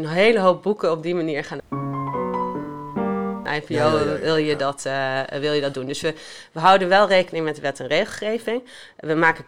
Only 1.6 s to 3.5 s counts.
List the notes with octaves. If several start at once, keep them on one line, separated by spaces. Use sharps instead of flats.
C#3 C#6
C6
B5
F#3 B3 C6
B5
D3
G3 A#3